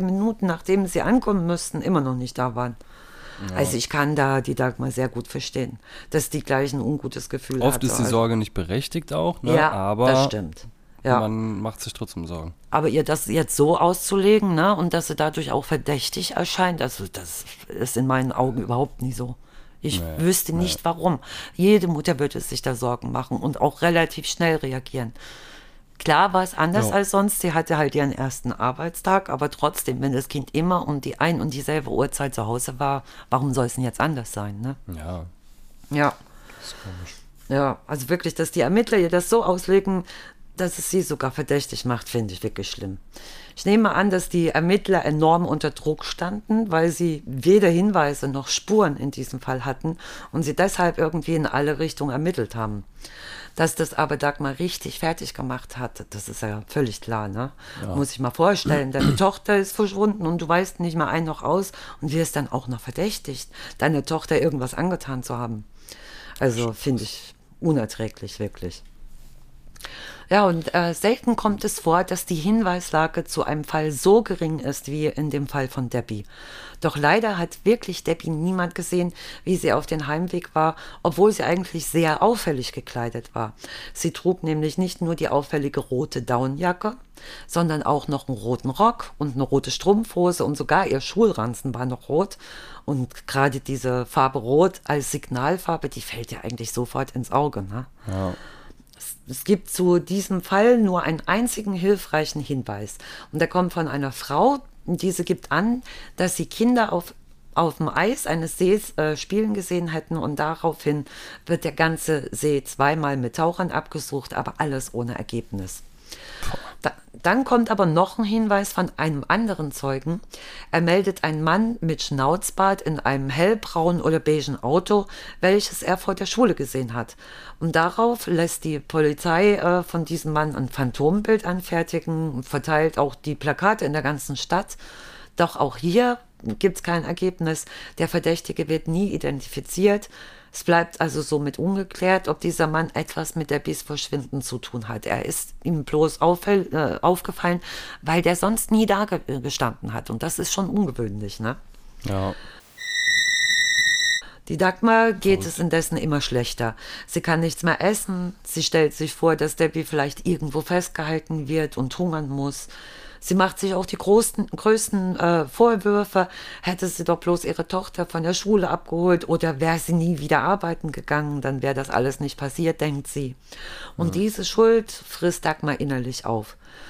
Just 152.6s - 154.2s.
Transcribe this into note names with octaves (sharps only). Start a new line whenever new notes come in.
A#6 B6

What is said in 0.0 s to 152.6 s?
Minuten, nachdem sie ankommen müssten, immer noch nicht da waren. Ja. Also ich kann da die Dagmar sehr gut verstehen, dass die gleich ein ungutes Gefühl hat. Oft ist die Sorge nicht berechtigt auch, ne? ja, aber das stimmt. Ja. man macht sich trotzdem Sorgen. Aber ihr das jetzt so auszulegen, ne, und dass sie dadurch auch verdächtig erscheint, also das ist in meinen Augen überhaupt nie so. Ich nee, wüsste nicht nee. warum. Jede Mutter würde sich da Sorgen machen und auch relativ schnell reagieren. Klar war es anders ja. als sonst. Sie hatte halt ihren ersten Arbeitstag, aber trotzdem, wenn das Kind immer um die ein und dieselbe Uhrzeit zu Hause war, warum soll es denn jetzt anders sein? Ne? Ja. Ja. Das ist komisch. Ja, also wirklich, dass die Ermittler ihr das so auslegen, dass es sie sogar verdächtig macht, finde ich wirklich schlimm. Ich nehme an, dass die Ermittler enorm unter Druck standen, weil sie weder Hinweise noch Spuren in diesem Fall hatten und sie deshalb irgendwie in alle Richtungen ermittelt haben. Dass das aber Dagmar richtig fertig gemacht hat, das ist ja völlig klar, ne? Ja. Muss ich mal vorstellen. Deine Tochter ist verschwunden und du weißt nicht mal ein noch aus und wirst dann auch noch verdächtigt, deine Tochter irgendwas angetan zu haben. Also finde ich unerträglich, wirklich. Ja, und äh, selten kommt es vor, dass die Hinweislage zu einem Fall so gering ist wie in dem Fall von Debbie. Doch leider hat wirklich Debbie niemand gesehen, wie sie auf den Heimweg war, obwohl sie eigentlich sehr auffällig gekleidet war. Sie trug nämlich nicht nur die auffällige rote Daunenjacke, sondern auch noch einen roten Rock und eine rote Strumpfhose und sogar ihr Schulranzen war noch rot. Und gerade diese Farbe Rot als Signalfarbe, die fällt ja eigentlich sofort ins Auge. Ne? Ja. Es gibt zu diesem Fall nur einen einzigen hilfreichen Hinweis. Und der kommt von einer Frau. Diese gibt an, dass sie Kinder auf, auf dem Eis eines Sees äh, spielen gesehen hätten. Und daraufhin wird der ganze See zweimal mit Tauchern abgesucht, aber alles ohne Ergebnis. Da, dann kommt aber noch ein Hinweis von einem anderen Zeugen. Er meldet einen Mann mit Schnauzbart in einem hellbraunen oder beigen Auto, welches er vor der Schule gesehen hat. Und darauf lässt die Polizei äh, von diesem Mann ein Phantombild anfertigen verteilt auch die Plakate in der ganzen Stadt. Doch auch hier gibt es kein Ergebnis. Der Verdächtige wird nie identifiziert. Es bleibt also somit ungeklärt, ob dieser Mann etwas mit der Bissverschwinden zu tun hat. Er ist ihm bloß auffäll, äh, aufgefallen, weil der sonst nie da gestanden hat. Und das ist schon ungewöhnlich, ne? Ja.